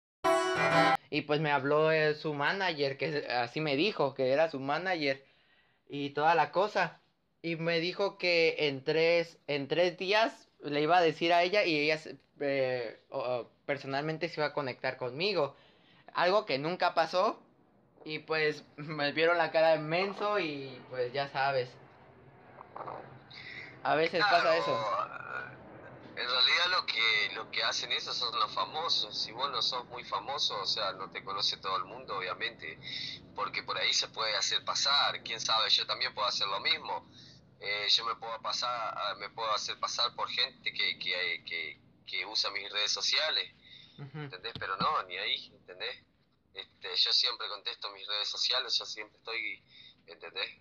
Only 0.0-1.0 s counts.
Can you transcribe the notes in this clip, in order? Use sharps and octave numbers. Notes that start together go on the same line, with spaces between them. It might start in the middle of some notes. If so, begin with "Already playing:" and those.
E4 F#4
E2 B2
G2 C3 E3